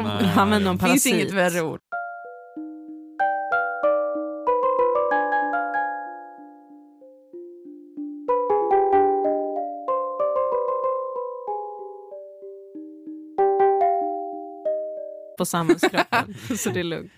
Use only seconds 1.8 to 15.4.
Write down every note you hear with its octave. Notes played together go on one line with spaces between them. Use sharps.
D5 F5 F6
B4
D#4
D#4
D5 G5 G6
B4 F5 F6
D#4 D5 D6
D#4
B4 C5 B5
C5 C6
F4 B4 B5
D5 D6
D4 G#5 G#6
G#5 G#6
D4
F5 F6
C5 G#5 G#6
F4
D4
D4
C5
F4
D4
D4
B4 C5 B5
G#4 G#5
F4
G4 G5
D4 G4 G5
D4 D#5
D5 F5
B4 C5 C6
G4 D5 D6
C5 C6
G4 B4 B5
C5 C6
C5 D5 C6
B4 B5
G4 G#4 G#5
G4
D5
G4
D#4
D#4
G4 D5 G5
G4 G5
G4
F5
D#4
D#4
G4 D#5
D5